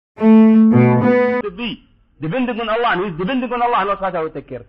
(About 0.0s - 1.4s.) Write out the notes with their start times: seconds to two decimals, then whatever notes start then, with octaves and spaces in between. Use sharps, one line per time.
0.18 A3
0.71 B2
1.03 B3